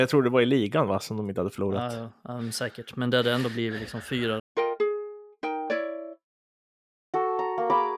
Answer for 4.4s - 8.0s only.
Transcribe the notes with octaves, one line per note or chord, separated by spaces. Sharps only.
F4 A#4 D#5 G5
G#4
D#4 A#4 G5
E4 C#5 D5
F#4 A4
A#5
A#3
G#4 A#5 B5 D6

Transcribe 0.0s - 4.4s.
jag tror det var i ligan va, som de inte hade förlorat. Ja, ja, ja säkert, men det hade ändå blivit liksom fyra